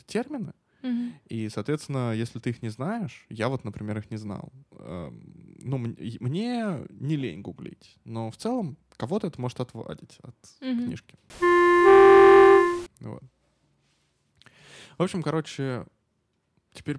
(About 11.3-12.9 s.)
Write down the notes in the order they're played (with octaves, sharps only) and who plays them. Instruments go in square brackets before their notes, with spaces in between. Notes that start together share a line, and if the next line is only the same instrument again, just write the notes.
[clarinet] F4
[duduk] G4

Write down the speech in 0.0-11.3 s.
термины, Мгм. и, соответственно, если ты их не знаешь, я вот, например, их не знал, эм, ну, мне не лень гуглить, но в целом кого-то это может отвадить от Мгм. книжки,